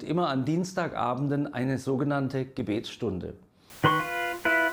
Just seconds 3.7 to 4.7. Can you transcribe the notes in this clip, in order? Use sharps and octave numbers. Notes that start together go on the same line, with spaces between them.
D#3 B4 C6 C#6
F4 B4
E4 F4 B4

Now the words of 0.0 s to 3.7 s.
immer an Dienstagabenden eine sogenannte Gebetsstunde.